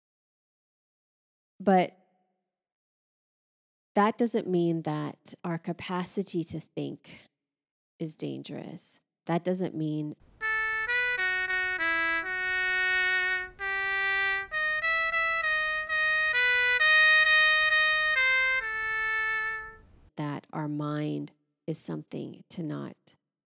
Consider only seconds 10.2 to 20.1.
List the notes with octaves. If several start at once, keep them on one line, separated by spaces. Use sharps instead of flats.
A4
B4
F#4
F#4
E4
F#4
G4
D#5
E5
E5
D#5
D#5
B4
D#5
D#5
D#5
C5
A4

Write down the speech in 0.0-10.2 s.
but that doesn't mean that our capacity to think is dangerous. That doesn't mean